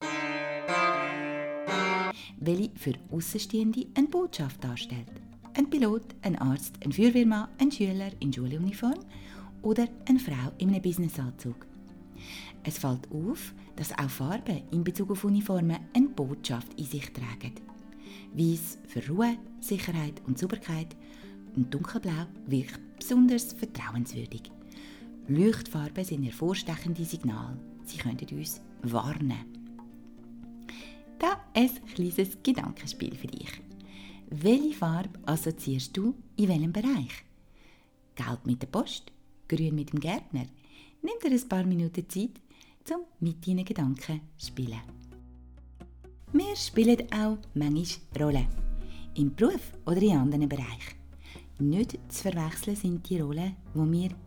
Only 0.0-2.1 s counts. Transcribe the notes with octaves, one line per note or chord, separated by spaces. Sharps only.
D3 D#4
F3 E4 F4
D3
F#3 G3 A#3